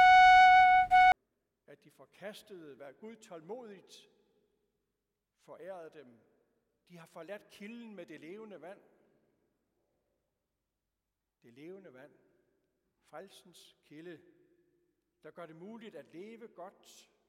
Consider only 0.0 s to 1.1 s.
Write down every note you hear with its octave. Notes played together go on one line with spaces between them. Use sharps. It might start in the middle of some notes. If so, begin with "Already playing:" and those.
Already playing: F#5
F#5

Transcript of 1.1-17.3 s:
at de forkastede, hvad Gud tålmodigt forærede dem. De har forladt kilden med det levende vand. Det levende vand, frelsens kilde, der gør det muligt at leve godt